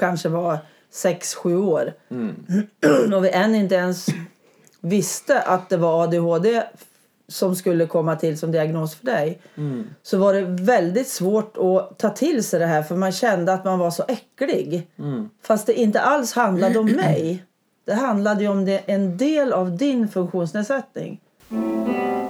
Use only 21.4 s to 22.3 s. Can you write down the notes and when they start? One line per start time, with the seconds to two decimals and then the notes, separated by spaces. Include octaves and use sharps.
21.51 A2 F#3 A3 C4 E4
21.85 B2 G3 B3 C4